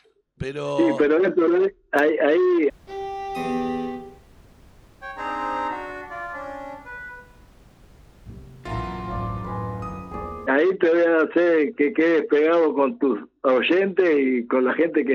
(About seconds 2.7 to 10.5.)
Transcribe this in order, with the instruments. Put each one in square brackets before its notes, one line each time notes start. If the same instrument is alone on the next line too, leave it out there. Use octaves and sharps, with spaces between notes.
[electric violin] G4
[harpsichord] E2 D#6
[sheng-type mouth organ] C#5 G5
C4 D4 D#4 G#4 C5 A#5
D4 F#4
F4 D5
C#4 D4
B4
[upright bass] C3 A#3
[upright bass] A#1 A#2 [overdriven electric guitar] F#2 E3 [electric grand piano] F4 [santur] E5 F#5 A#5
[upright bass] D1 A1 [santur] F3 D5
[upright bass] D1 [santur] B4 D#5 G#5
[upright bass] D3 [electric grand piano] D#6
[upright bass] E2 A#3 [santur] G#4 C5 D5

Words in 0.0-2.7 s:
Pero, Sí, pero ahí, ahí,